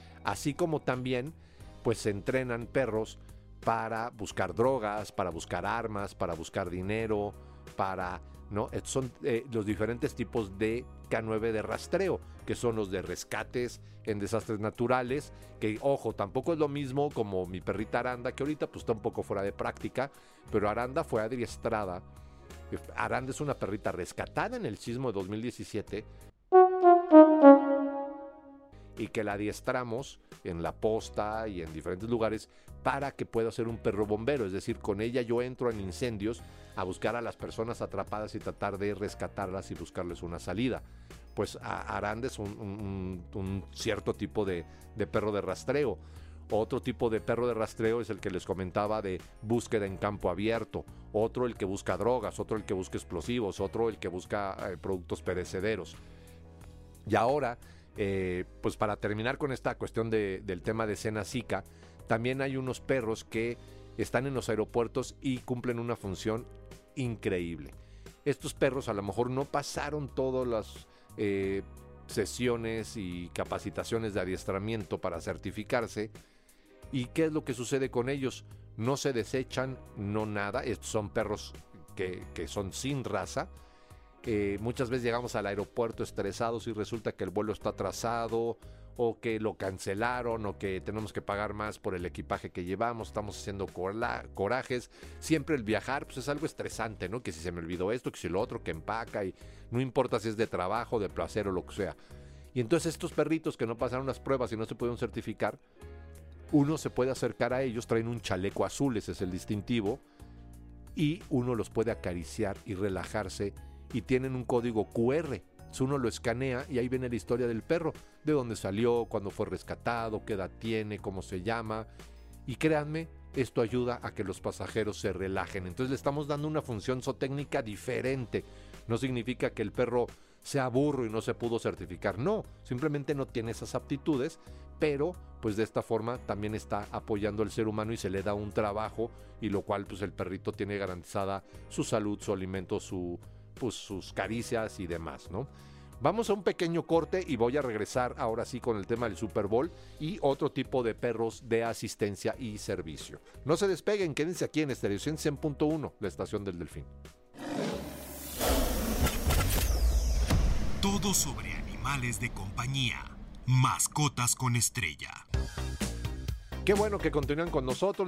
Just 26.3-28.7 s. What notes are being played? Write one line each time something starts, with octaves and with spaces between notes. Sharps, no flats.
F#4
F4
D#4
C#4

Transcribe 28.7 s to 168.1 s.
y que la adiestramos en la posta y en diferentes lugares para que pueda ser un perro bombero. Es decir, con ella yo entro en incendios a buscar a las personas atrapadas y tratar de rescatarlas y buscarles una salida. Pues Aranda es un, cierto tipo de, de perro de rastreo. Otro tipo de perro de rastreo es el que les comentaba de búsqueda en campo abierto. Otro el que busca drogas, otro el que busca explosivos, otro el que busca eh, productos perecederos. Y ahora eh, pues para terminar con esta cuestión del tema de cena Zika, también hay unos perros que están en los aeropuertos y cumplen una función increíble. Estos perros a lo mejor no pasaron todas las eh, sesiones y capacitaciones de adiestramiento para certificarse. ¿Y qué es lo que sucede con ellos? No se desechan, no nada. Estos son perros que, que son sin raza muchas veces llegamos al aeropuerto estresados y resulta que el vuelo está atrasado o que lo cancelaron o que tenemos que pagar más por el equipaje que llevamos, estamos haciendo corajes. Siempre el viajar pues es algo estresante, ¿no? Que si se me olvidó esto, que si lo otro, que empaca y no importa si es de trabajo, de placer o lo que sea. Y entonces estos perritos que no pasaron las pruebas y no se pudieron certificar, uno se puede acercar a ellos, traen un chaleco azul, ese es el distintivo, y uno los puede acariciar y relajarse y tienen un código QR. Uno lo escanea y ahí viene la historia del perro, de dónde salió, cuándo fue rescatado, qué edad tiene, cómo se llama. Y créanme, esto ayuda a que los pasajeros se relajen. Entonces le estamos dando una función zootécnica diferente. No significa que el perro sea burro y no se pudo certificar. No, simplemente no tiene esas aptitudes, pero pues de esta forma también está apoyando al ser humano y se le da un trabajo y lo cual pues el perrito tiene garantizada su salud, su alimento, su, pues, sus caricias y demás, ¿no? Vamos a un pequeño corte y voy a regresar ahora sí con el tema del Super Bowl y otro tipo de perros de asistencia y servicio. No se despeguen, quédense aquí en Estéreo 100.1, la estación del Delfín. Todo sobre animales de compañía. Mascotas con estrella. Qué bueno que continúan con nosotros.